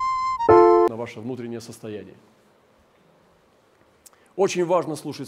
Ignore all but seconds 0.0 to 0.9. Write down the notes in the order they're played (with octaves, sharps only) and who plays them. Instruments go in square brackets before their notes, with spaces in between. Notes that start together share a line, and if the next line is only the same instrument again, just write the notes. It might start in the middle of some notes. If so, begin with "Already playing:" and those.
Already playing: [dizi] C6
A#5
[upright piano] F4 A4 [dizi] C6